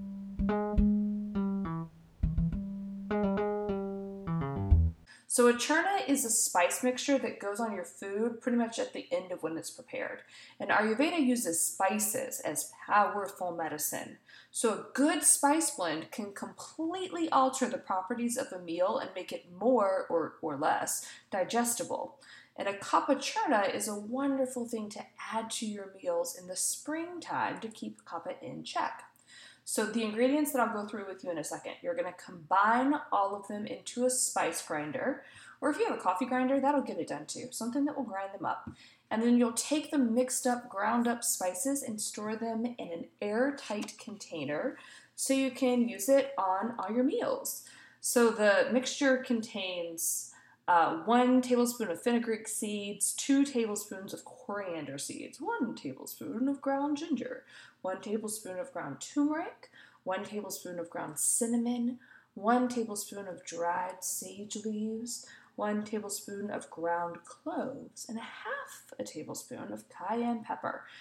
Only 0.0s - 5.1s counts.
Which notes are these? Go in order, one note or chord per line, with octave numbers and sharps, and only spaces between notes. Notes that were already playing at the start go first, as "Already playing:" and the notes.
Already playing: G3
G3
G#3
G#3
G3
E3
D#3
E3
G3
G#3
G3
G#3
G3
E3
C#3
G2
E2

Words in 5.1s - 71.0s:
So a churna is a spice mixture that goes on your food pretty much at the end of when it's prepared. And Ayurveda uses spices as powerful medicine. So a good spice blend can completely alter the properties of a meal and make it more or, or less digestible. And a churna is a wonderful thing to add to your meals in the springtime to keep kapha in check. So the ingredients that I'll go through with you in a second, you're going to combine all of them into a spice grinder, or if you have a coffee grinder, that'll get it done too, something that will grind them up. And then you'll take the mixed up, ground up spices and store them in an airtight container so you can use it on all your meals. So the mixture contains uh, one tablespoon of fenugreek seeds, two tablespoons of coriander seeds, one tablespoon of ground ginger, one tablespoon of ground turmeric, one tablespoon of ground cinnamon, one tablespoon of dried sage leaves, one tablespoon of ground cloves, and a half a tablespoon of cayenne pepper.